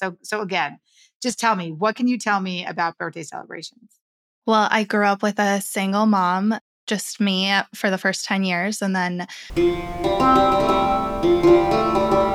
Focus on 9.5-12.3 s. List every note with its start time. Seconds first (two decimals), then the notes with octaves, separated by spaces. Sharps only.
9.56 F3
10.04 G3
10.20 C4
10.35 G3
10.52 G3
10.60 A3
10.69 G3
11.23 F3
11.43 F3 G3
11.71 A3
11.95 G3
12.11 G3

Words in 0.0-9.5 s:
So so again, just tell me, what can you tell me about birthday celebrations? Well, I grew up with a single mom, just me uh, for the first 10 years and then